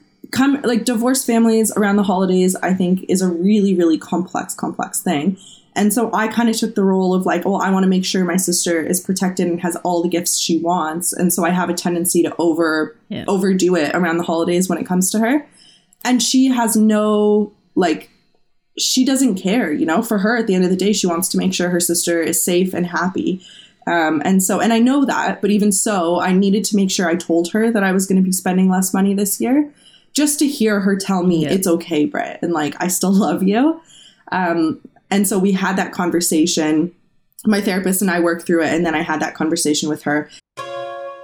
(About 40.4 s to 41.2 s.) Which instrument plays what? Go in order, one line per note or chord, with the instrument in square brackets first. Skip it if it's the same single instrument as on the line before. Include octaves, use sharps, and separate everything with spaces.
[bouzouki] F4 C#5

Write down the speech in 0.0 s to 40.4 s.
come like divorced families around the holidays, I think is a really, really complex, complex thing. And so I kind of took the role of like, oh, I want to make sure my sister is protected and has all the gifts she wants. And so I have a tendency to over Yeah. overdo it around the holidays when it comes to her. And she has no like she doesn't care, you know, for her at the end of the day, she wants to make sure her sister is safe and happy. Um, and so, and I know that, but even so, I needed to make sure I told her that I was going to be spending less money this year just to hear her tell me Yeah. it's okay, Britt, and like, I still love you. Um, and so we had that conversation. My therapist and I worked through it, and then I had that conversation with her.